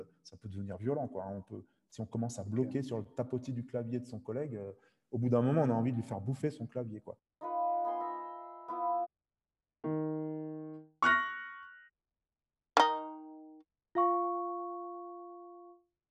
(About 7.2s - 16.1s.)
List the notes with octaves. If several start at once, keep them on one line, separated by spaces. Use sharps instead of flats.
D#4 F4 B4
B3 D#4 G#5 C6
E5 A#5
B3 E4 F4
D#3
C#6 F6 F#6 A#6
D#3 D#4
F4 F5 C#6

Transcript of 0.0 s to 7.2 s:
ça peut devenir violent. Quoi. On peut, si on commence à bloquer sur le tapotis du clavier de son collègue, au bout d'un moment, on a envie de lui faire bouffer son clavier.